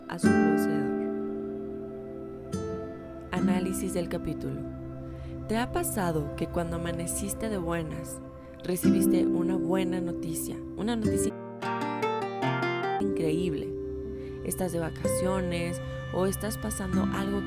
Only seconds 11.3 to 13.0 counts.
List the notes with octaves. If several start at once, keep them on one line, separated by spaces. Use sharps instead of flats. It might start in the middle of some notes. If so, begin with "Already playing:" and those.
Already playing: A#2 G3 A#3
A#2 G3 A#3
D4
A4
G4
C3 F3 A#3 F4
F4
G4